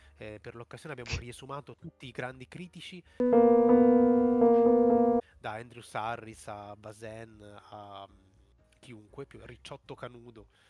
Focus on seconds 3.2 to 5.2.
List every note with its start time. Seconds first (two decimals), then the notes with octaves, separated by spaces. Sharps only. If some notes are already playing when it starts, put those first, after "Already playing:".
Already playing: B3
3.33 A#3
3.69 B3
4.41 A#3
4.66 B3
4.90 A#3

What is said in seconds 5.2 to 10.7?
da Andrew Sarris a Bazen a mm, chiunque, più Ricciotto Canudo,